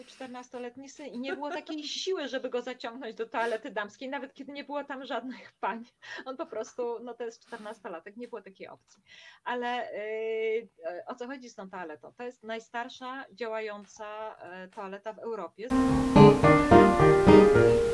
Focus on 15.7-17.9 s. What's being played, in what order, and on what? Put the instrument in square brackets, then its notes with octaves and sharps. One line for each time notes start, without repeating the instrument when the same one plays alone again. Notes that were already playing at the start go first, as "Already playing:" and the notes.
Already playing: [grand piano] A#3 C4
[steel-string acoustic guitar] D2
D3 G#3 D4
[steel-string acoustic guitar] D#3 [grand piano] D4
[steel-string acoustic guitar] G3 A#3 D#4 [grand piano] F4
[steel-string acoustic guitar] D#3 [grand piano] G4
[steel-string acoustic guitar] G3 A#3 D#4 [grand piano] G#4
[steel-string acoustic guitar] A#2 [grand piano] A#4